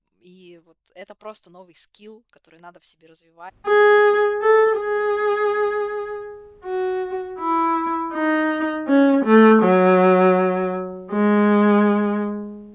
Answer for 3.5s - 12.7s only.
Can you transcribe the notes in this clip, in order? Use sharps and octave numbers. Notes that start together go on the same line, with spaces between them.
G#4
A4
G#4
F#4
E4
D#4
C#4
A3
F#3
G#3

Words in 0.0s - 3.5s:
и вот это просто новый скилл, который надо в себе развивать.